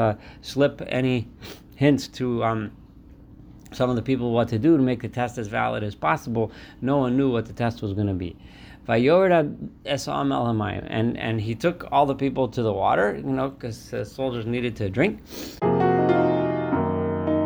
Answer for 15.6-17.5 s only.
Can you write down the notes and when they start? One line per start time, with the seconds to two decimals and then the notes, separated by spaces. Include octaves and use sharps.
15.62 F2 C3 F3 A#3 G#4
15.80 F#4
15.98 D#4
16.09 F4
16.16 D#4
16.72 F#2 D#3 A#3
17.27 D#4